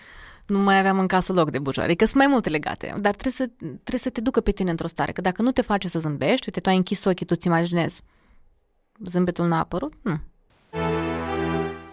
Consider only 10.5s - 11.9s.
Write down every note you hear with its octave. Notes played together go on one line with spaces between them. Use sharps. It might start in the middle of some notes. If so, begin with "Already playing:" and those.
E2 E3 A4
G4